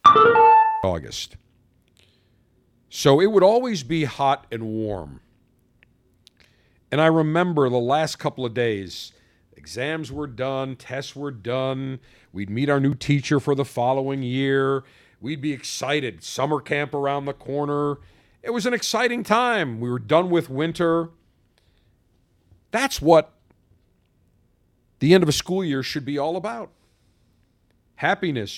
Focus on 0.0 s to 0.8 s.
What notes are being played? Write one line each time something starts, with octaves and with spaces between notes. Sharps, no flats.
D6
A4
A#4
A5